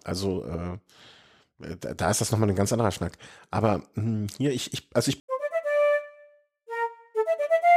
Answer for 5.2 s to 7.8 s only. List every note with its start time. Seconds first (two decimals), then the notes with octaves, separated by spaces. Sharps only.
5.29 C5
5.40 D5
5.52 E5
5.64 D5
6.68 A#4
7.15 A4
7.26 E5
7.38 D5
7.50 E5
7.61 F5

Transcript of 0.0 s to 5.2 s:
Also äh, da, da ist das nochmal ein ganz anderer Schnack. Aber mh, hm, hier, ich, ich, also ich